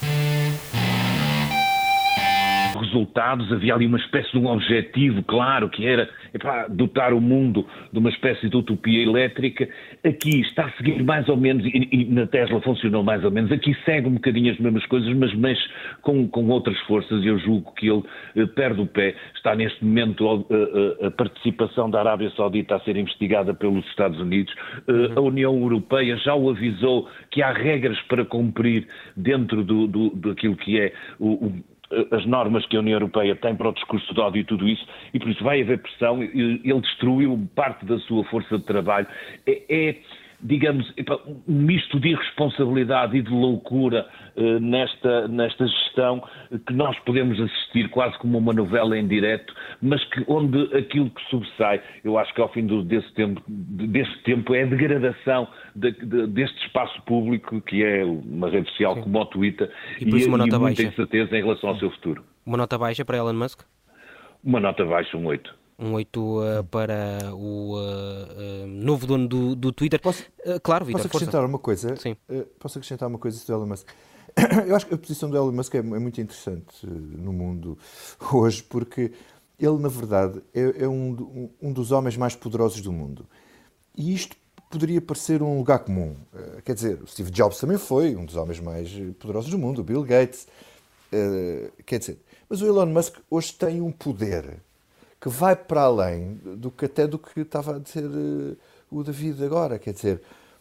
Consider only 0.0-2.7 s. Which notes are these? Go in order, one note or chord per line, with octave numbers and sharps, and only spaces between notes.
D3
A#2 F#3
D2
G5
G2 G5